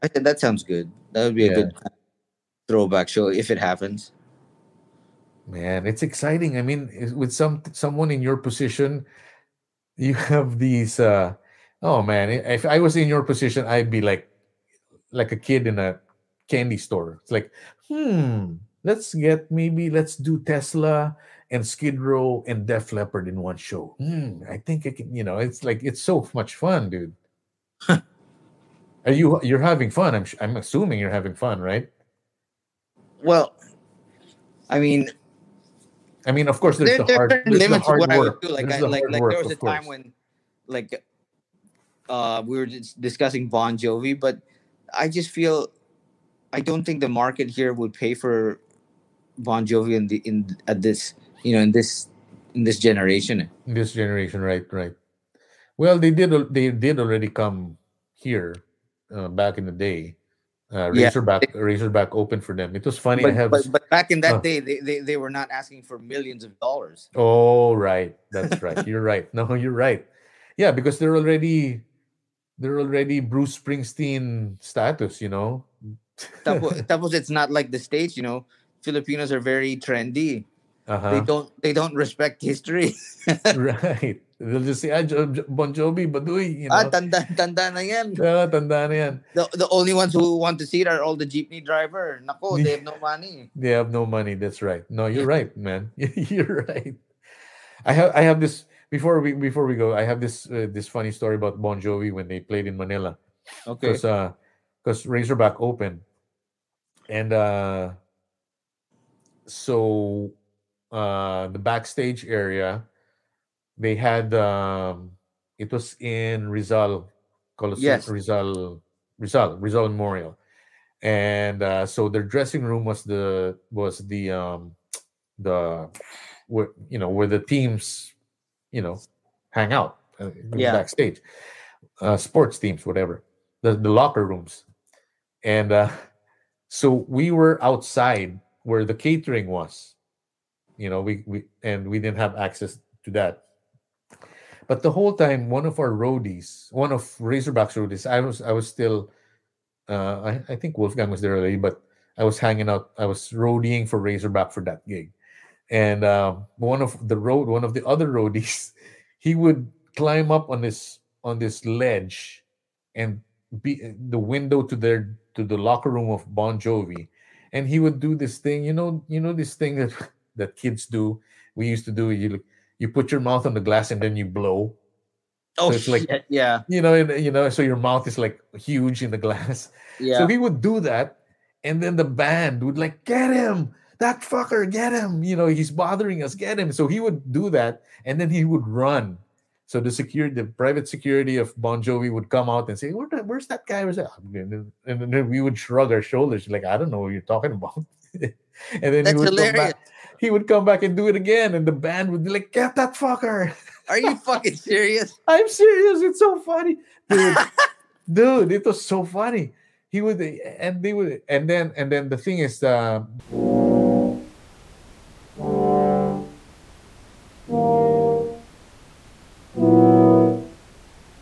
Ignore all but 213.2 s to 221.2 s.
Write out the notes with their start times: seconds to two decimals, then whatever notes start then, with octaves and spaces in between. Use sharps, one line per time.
213.31 B1 A#2 G3
215.39 D2 D3 G3
217.47 A1 G2 D#3 G3 A#3
219.56 A#2 F#3 B3 E4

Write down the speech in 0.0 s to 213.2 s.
I said that sounds good. That would be a Yeah. good throwback show if it happens. Man, it's exciting. I mean, with some someone in your position, you have these uh Oh man, if I was in your position, I'd be like like a kid in a candy store. It's like, hmm, let's get maybe let's do Tesla and Skid Row and Def Leppard in one show. Hmm, I think I can, you know, it's like it's so much fun, dude. Are you you're having fun? I'm I'm assuming you're having fun, right? Well, I mean, I mean, of course, there's there, the there hard, are there's the limits to hard what I would work. do. Like, I, the like, like work, there was a time course. when, like, uh, we were just discussing Bon Jovi, but I just feel, I don't think the market here would pay for Bon Jovi in the in at this, you know, in this in this generation. in this generation right right well they did they did already come here uh, back in the day uh, Yeah. razorback razorback opened for them it was funny But, have but, but back in that Oh. day, they, they, they were not asking for millions of dollars. oh right that's right you're right no you're right yeah because they're already they're already bruce springsteen status you know Tapos, tapos it's not like the states, you know. Filipinos are very trendy. They uh-huh. don't they don't respect history. right they'll just say ah, bon jovi baduy you know? ah, know tanda tanda na yan. Ah, tanda na yan. The, the only ones who want to see it are all the jeepney driver. Nako, they have no money. They have no money. That's right. No, you're right, man. you're right. I have I have this before we before we go. I have this uh, this funny story about Bon Jovi when they played in Manila Okay. because uh because Razorback opened, and uh so uh the backstage area they had um it was in Rizal Coliseum Yes. Rizal Rizal Rizal Memorial. And uh, so their dressing room was the was the um the where you know where the teams you know hang out uh, Yeah. backstage. Uh sports teams whatever. The, the locker rooms. And uh so we were outside where the catering was you know we, we and we didn't have access to that. But the whole time one of our roadies one of razorbacks roadies i was i was still uh I, I think wolfgang was there already but i was hanging out i was roadieing for razorback for that gig. And um, one of the road one of the other roadies he would climb up on this on this ledge and be the window to their to the locker room of bon jovi. And he would do this thing you know you know this thing that that kids do we used to do you you put your mouth on the glass and then you blow oh, it's like- shit, yeah, you know and, you know so your mouth is like huge in the glass yeah. so he would do that, and then the band would like, get him, that fucker, get him. You know, he's bothering us, get him. So he would do that, and then he would run. So the security, the private security of Bon Jovi would come out and say, Where the, "Where's that guy?" Where's that? And then, we would shrug our shoulders, like, "I don't know what you're talking about." and then That's he would come hilarious. back. He would come back and do it again, and the band would be like, "Get that fucker!" Are you fucking serious? I'm serious. It's so funny, dude. dude, it was so funny. He would, and they would, and then, and then the thing is, uh,